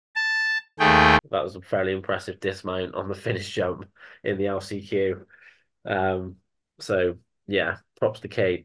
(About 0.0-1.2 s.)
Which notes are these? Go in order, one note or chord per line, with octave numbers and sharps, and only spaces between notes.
A5
D#2 A3 G#4 G5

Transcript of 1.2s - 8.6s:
That was a fairly impressive dismount on the finish jump in the LCQ. Um, so yeah, props to Cade.